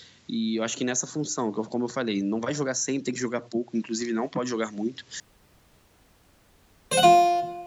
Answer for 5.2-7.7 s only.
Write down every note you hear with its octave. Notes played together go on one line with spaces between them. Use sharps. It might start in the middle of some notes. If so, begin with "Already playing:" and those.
C5
F#5
F4